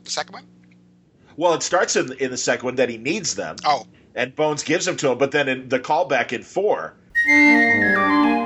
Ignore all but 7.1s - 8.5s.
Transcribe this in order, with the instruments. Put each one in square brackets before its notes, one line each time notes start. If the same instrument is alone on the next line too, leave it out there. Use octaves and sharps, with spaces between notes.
[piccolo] A#6
[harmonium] D4 [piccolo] C7
[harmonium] A#3
[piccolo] A#6
[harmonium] G#2
[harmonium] G3 [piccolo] G#6
[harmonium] D4 [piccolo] D6
[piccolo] C6
[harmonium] A#3 [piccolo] G#5